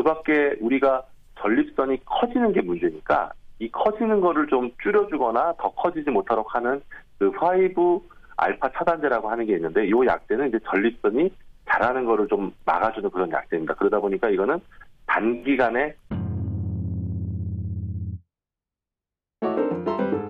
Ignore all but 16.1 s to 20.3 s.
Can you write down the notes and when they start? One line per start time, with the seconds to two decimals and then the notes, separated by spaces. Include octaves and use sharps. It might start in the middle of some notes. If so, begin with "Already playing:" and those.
16.11 F2 G#2 C3 F3
19.42 A3 E4 F#4 C#5 D#5 D6
19.57 C4 D4 D#4 A4 A#4 C5
19.71 F2
19.86 G3 F4 A4 E5 A#5 C6
19.99 G3 C4 B4
20.12 G#2 G#4 A4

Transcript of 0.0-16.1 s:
밖에 우리가 전립선이 커지는 게 문제니까 이 커지는 거를 좀 줄여주거나 더 커지지 못하도록 하는 그 화이브 알파 차단제라고 하는 게 있는데 이 약제는 이제 전립선이 자라는 거를 좀 막아주는 그런 약제입니다. 그러다 보니까 이거는 단기간에